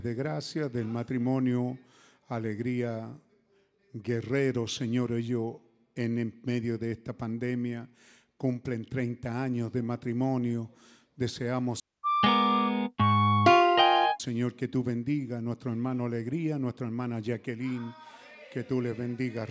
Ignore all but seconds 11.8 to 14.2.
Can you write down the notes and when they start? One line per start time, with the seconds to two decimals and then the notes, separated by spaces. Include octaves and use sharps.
12.04 D6
12.24 G#3 B3 A#4
12.99 G#2 C#6
13.46 F4 G4
13.77 A#4 D#5 G5 G#5